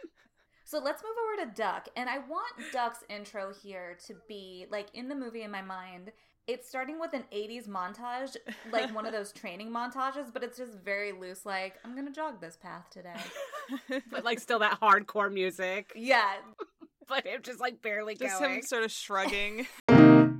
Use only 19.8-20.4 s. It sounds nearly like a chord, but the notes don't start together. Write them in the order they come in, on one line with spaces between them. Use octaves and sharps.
A#3 C3 D#3 D#4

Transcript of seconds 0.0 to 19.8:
So let's move over to Duck. And I want Duck's intro here to be like in the movie in my mind. It's starting with an 80s montage, like one of those training montages, but it's just very loose, like, I'm gonna jog this path today. but like still that hardcore music. Yeah, But him just like barely Just going. him sort of shrugging.